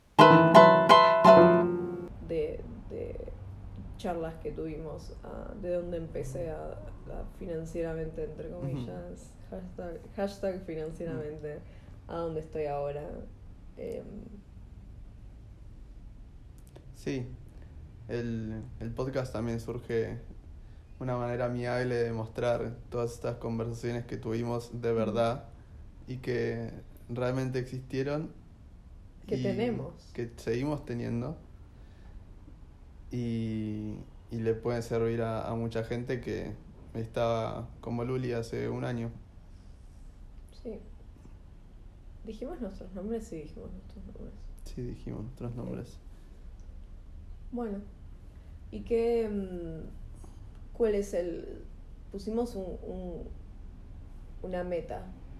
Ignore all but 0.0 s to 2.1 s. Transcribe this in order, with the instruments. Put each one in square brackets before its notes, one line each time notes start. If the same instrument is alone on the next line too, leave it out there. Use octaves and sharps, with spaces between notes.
[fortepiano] D#3 [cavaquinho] B4 E5 A5 C6
[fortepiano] E3
[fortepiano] F#3 [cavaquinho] B4 E5 A5 C6
[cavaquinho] B4 E5 A5 C6
[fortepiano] F#3 [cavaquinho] B4 E5 A5 C6
[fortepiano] F3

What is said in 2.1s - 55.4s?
de, de charlas que tuvimos, ah, de donde empecé a, a financieramente, entre comillas, hashtag, hashtag financieramente, a donde estoy ahora. Em, Sí, el, el podcast también surge una manera amigable de mostrar todas estas conversaciones que tuvimos de verdad y que realmente existieron. Que tenemos. Que seguimos teniendo. Y, y le pueden servir a, a mucha gente que estaba como Luli hace un año. sí. ¿Dijimos nuestros nombres? Sí, dijimos nuestros nombres. Sí, dijimos nuestros nombres. Bueno, ¿y qué. mm, ¿Cuál es el. Pusimos un, un- una meta